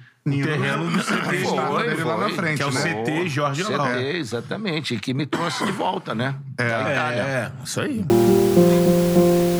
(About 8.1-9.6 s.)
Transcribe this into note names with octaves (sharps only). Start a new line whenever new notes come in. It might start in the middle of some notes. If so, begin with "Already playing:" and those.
Already playing: A#2 G3
G3
F3
F3
F3